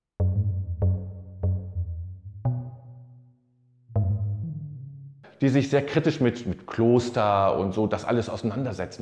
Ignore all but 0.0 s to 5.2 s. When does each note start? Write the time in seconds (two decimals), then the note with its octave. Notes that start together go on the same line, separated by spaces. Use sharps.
0.20 F#2
0.36 G#2
0.51 F#2
0.66 E2
0.82 F#2
1.43 F#2
1.74 E2
2.04 F#2
2.25 G#2
2.45 B2
3.89 A2
3.96 G#2
4.03 F#2
4.10 G#2
4.43 E3
4.50 D3
4.76 B2
4.81 C#3